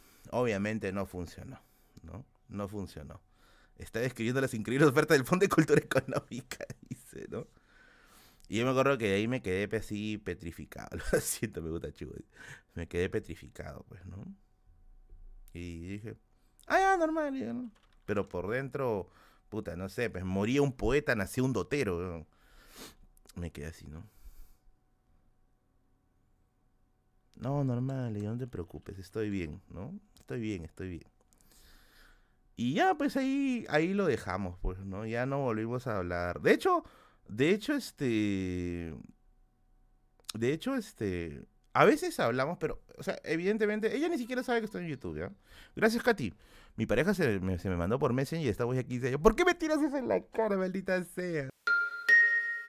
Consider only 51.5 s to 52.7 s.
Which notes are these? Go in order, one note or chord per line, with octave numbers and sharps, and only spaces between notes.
F6
A#6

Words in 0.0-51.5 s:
Obviamente no funcionó, ¿no? No funcionó. Está escribiendo las increíbles ofertas del Fondo de Cultura Económica, dice, ¿no? Y yo me acuerdo que de ahí me quedé así petrificado. Lo siento, me gusta chico. Me quedé petrificado, pues, ¿no? Y dije, ah, ya, normal, ya, ¿no? Pero por dentro, puta, no sé, pues moría un poeta, nació un dotero. Me quedé así, ¿no? No, normal, no te preocupes, estoy bien, ¿no? Estoy bien, estoy bien. Y ya, pues ahí, ahí lo dejamos, pues, ¿no? Ya no volvimos a hablar. De hecho, de hecho, este. De hecho, este. A veces hablamos, pero, o sea, evidentemente, ella ni siquiera sabe que estoy en YouTube, ¿ya? Gracias, Katy. Mi pareja se me, se me mandó por Messenger y estaba aquí y dice, ¿por qué me tiras eso en la cara, maldita sea?